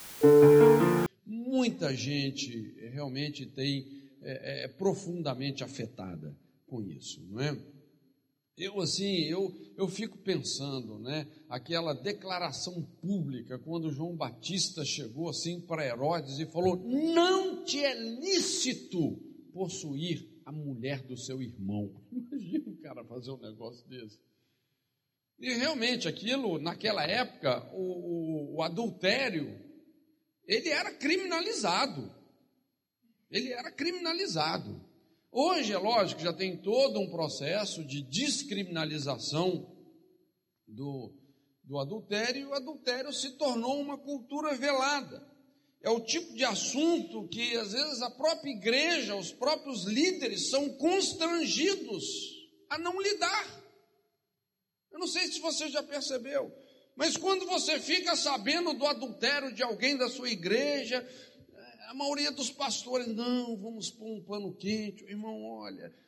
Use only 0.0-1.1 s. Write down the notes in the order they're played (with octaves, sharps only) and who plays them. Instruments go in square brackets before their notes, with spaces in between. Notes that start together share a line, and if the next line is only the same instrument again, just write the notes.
[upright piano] D3 [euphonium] A4
[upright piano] D2
A#3
F3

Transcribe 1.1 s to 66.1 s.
Muita gente realmente tem é, é profundamente afetada com isso, não é? Eu assim, eu, eu fico pensando, né, aquela declaração pública quando João Batista chegou assim para Herodes e falou: "Não te é lícito possuir a mulher do seu irmão". Imagina o cara fazer um negócio desse. E realmente aquilo, naquela época, o, o, o adultério, ele era criminalizado. Ele era criminalizado. Hoje, é lógico, já tem todo um processo de descriminalização do, do adultério, e o adultério se tornou uma cultura velada. É o tipo de assunto que às vezes a própria igreja, os próprios líderes são constrangidos a não lidar. Eu não sei se você já percebeu, mas quando você fica sabendo do adultério de alguém da sua igreja, a maioria dos pastores, não, vamos pôr um pano quente, irmão, olha,